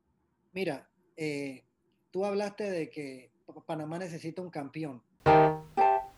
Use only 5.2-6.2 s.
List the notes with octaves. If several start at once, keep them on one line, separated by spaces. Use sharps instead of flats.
D#3 G4 C5 E5 A5
G4 C5 E5 A5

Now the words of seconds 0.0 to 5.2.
Mira, eh, tú hablaste de que Panamá necesita un campeón.